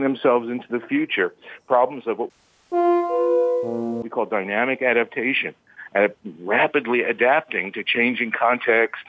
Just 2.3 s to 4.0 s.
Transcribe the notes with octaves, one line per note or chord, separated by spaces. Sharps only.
F4
B4
A#2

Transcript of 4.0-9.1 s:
we call dynamic adaptation, ad- rapidly adapting to changing context